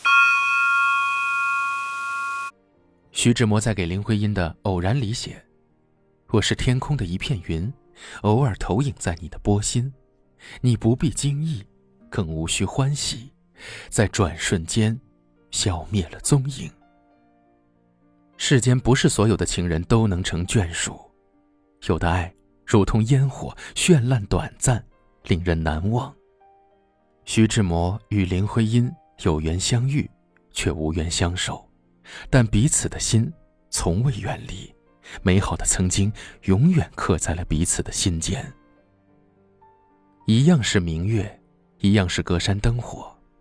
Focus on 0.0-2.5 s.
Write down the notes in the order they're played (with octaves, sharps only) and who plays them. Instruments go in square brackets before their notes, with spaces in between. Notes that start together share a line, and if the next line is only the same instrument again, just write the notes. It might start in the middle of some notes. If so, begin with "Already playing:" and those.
[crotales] C#6 F6 D#7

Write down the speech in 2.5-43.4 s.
徐志摩在给林徽因的《偶然》里写：“我是天空的一片云。”偶尔投影在你的波心，你不必惊异，更无需欢喜，在转瞬间消灭了踪影。世间不是所有的情人都能成眷属，有的爱如同烟火，绚烂短暂，令人难忘。徐志摩与林徽因有缘相遇，却无缘相守，但彼此的心从未远离，美好的曾经永远刻在了彼此的心间。一样是明月，一样是隔山灯火，